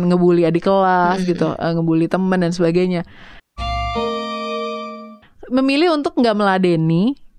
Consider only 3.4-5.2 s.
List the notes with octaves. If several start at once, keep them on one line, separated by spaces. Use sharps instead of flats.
B1 A2 F5 D6
A3 C4 A#4 D#5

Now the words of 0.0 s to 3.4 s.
Ngebully adik kelas gitu eh, ngebully temen dan sebagainya.